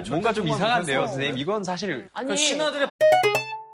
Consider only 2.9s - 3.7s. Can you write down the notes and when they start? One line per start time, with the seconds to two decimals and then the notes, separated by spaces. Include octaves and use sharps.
3.01 D#5
3.12 F#5
3.23 G#4
3.35 A5